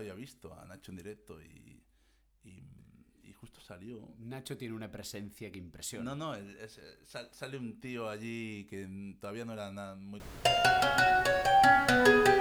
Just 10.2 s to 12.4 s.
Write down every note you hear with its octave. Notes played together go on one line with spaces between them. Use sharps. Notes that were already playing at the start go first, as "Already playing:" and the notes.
F5
F#4
C#4
F#4
C#5
G5
C#4
B3
G#4
G4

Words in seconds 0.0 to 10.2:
había visto, a Nacho en directo y, y justo salió. Nacho tiene una presencia que impresiona. No, no, es- sal- sale un tío allí que mm, todavía no era nada muy